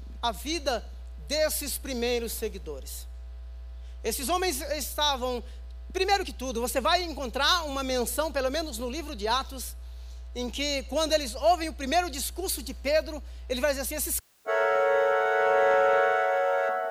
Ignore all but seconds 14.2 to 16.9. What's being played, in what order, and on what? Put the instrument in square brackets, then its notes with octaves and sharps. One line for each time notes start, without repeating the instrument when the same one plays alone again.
[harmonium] A4 A#4 C#5 E5 F#5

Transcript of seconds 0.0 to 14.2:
a vida desses primeiros seguidores. Esses homens estavam, primeiro que tudo, você vai encontrar uma menção, pelo menos no livro de Atos, em que quando eles ouvem o primeiro discurso de Pedro, ele vai dizer assim: esses